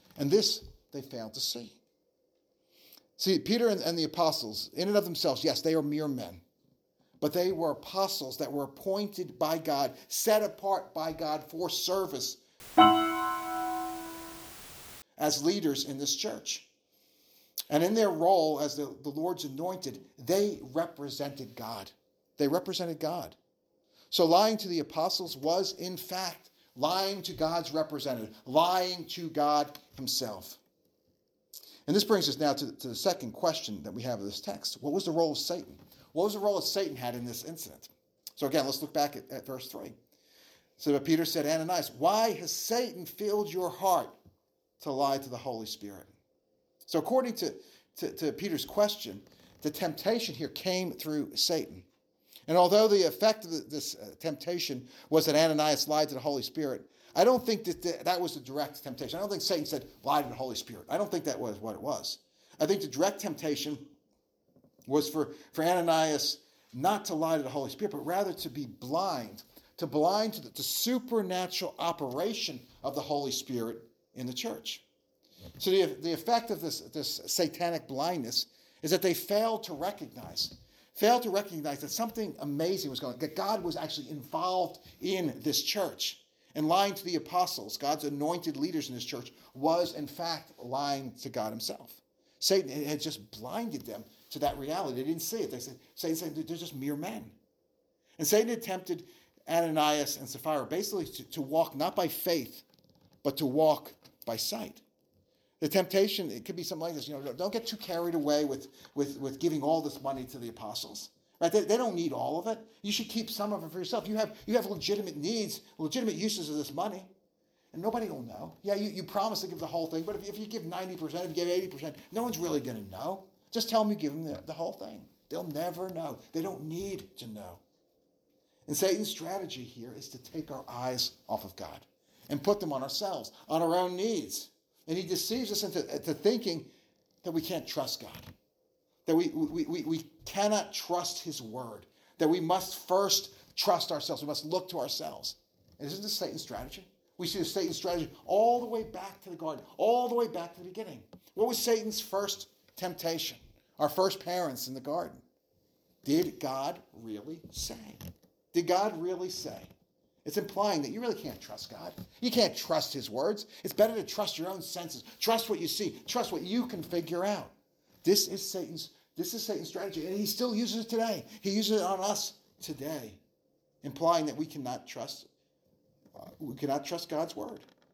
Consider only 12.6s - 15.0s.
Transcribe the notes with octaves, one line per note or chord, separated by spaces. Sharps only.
E4 F#5 C6 E6 F#7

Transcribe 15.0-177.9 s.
as leaders in this church. And in their role as the, the Lord's anointed, they represented God. They represented God. So lying to the apostles was, in fact, lying to God's representative, lying to God himself. And this brings us now to, to the second question that we have of this text. What was the role of Satan? What was the role that Satan had in this incident? So again, let's look back at, at verse 3. So but Peter said, Ananias, why has Satan filled your heart to lie to the Holy Spirit? So according to, to, to Peter's question, the temptation here came through Satan. And although the effect of this uh, temptation was that Ananias lied to the Holy Spirit, I don't think that that was the direct temptation. I don't think Satan said, lie to the Holy Spirit. I don't think that was what it was. I think the direct temptation was for, for Ananias not to lie to the Holy Spirit, but rather to be blind, to blind to the, the supernatural operation of the Holy Spirit in the church. So the, the effect of this, this satanic blindness is that they failed to recognize failed to recognize that something amazing was going on, that God was actually involved in this church. And lying to the apostles, God's anointed leaders in this church, was in fact lying to God himself. Satan had just blinded them to that reality. They didn't see it. They said, Satan said, they're just mere men. And Satan had tempted Ananias and Sapphira basically to, to walk not by faith, but to walk by sight. The temptation, it could be something like this, you know, don't get too carried away with, with, with giving all this money to the apostles. Right? They, they don't need all of it. You should keep some of it for yourself. You have, you have legitimate needs, legitimate uses of this money. And nobody will know. Yeah, you, you promise to give the whole thing, but if, if you give 90%, if you give 80%, no one's really going to know. Just tell them you give them the, the whole thing. They'll never know. They don't need to know. And Satan's strategy here is to take our eyes off of God and put them on ourselves, on our own needs. And he deceives us into, into thinking that we can't trust God, that we, we, we, we cannot trust his word, that we must first trust ourselves, we must look to ourselves. And isn't this Satan's strategy? We see the Satan's strategy all the way back to the garden, all the way back to the beginning. What was Satan's first temptation? Our first parents in the garden. Did God really say? Did God really say? It's implying that you really can't trust God. You can't trust His words. It's better to trust your own senses. Trust what you see. Trust what you can figure out. This is Satan's. This is Satan's strategy, and he still uses it today. He uses it on us today, implying that we cannot trust uh, we cannot trust God's word.